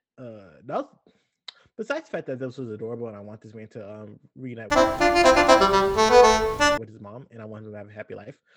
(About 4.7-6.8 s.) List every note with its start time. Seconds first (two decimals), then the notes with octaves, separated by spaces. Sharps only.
4.71 D4
4.75 C4 E4
5.00 D4 F4
5.14 F4
5.24 C4 E4
5.36 D4 F4
5.48 C4 E4
5.61 G3
5.72 G3
5.97 A3
6.10 B3
6.23 A3
6.60 D4